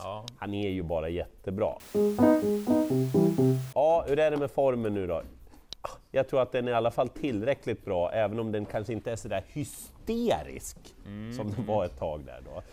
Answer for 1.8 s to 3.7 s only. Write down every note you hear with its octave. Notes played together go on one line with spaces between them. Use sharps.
G#3
B3 D#4
G#3
B3 D#4
C3
E3 G3
C3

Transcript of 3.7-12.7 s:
Ja, hur är det med formen nu då? Jag tror att den är i alla fall tillräckligt bra, även om den kanske inte är så där hysterisk som den var ett tag där då.